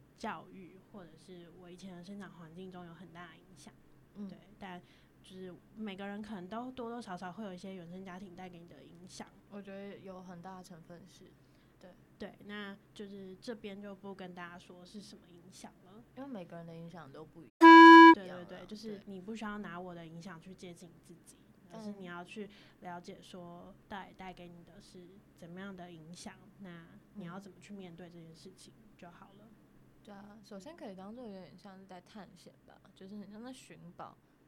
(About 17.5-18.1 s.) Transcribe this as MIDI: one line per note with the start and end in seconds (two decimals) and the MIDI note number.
17.61 18.09 64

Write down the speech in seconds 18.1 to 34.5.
对对对，就是你不需要拿我的影响去接近自己，而是你要去了解说带带给你的是怎么样的影响，那你要怎么去面对这件事情就好了。对啊，首先可以当做有点像是在探险吧，就是很像在寻宝。